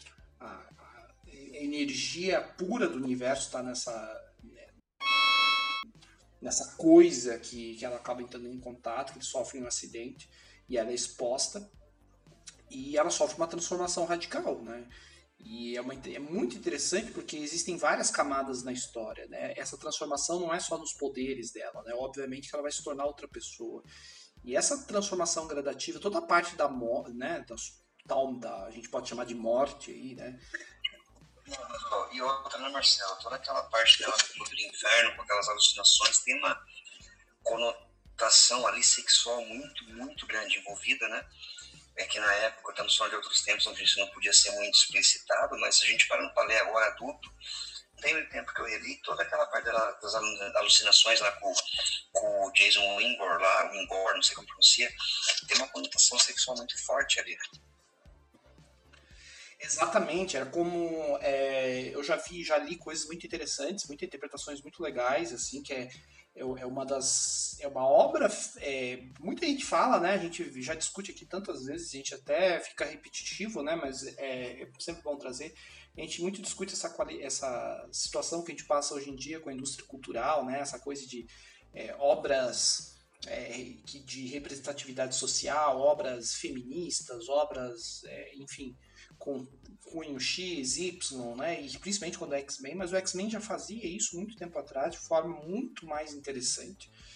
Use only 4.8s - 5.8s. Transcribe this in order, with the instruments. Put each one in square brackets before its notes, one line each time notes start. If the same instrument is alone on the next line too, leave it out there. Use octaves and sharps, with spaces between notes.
[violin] C#6 E6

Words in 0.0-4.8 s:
a, a energia pura do universo está nessa